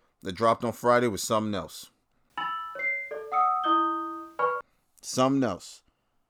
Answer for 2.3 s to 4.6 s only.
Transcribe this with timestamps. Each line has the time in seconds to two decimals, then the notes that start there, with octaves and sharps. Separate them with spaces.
2.37 G#5 B5 E6 A6 F#7
2.75 C#5 C7
3.11 A4 D5
3.32 F#5 D#6 E6 C#7
3.64 E4 D#5 D#6 G6 G7
4.39 B4 D5 G#5 B5 C#6 F6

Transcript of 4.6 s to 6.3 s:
Something else.